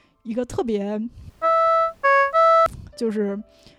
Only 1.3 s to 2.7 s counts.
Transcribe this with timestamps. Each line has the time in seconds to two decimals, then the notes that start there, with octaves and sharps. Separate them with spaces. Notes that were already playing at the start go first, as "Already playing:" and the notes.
1.43 E5
2.04 C#5
2.34 E5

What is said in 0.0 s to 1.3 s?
一个特别